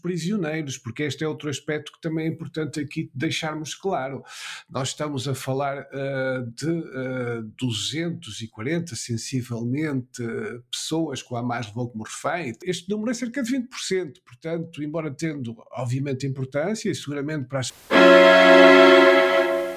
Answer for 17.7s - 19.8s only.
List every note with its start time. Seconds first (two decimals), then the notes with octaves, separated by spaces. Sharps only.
17.92 F#3 C#4 F4 C#5 E5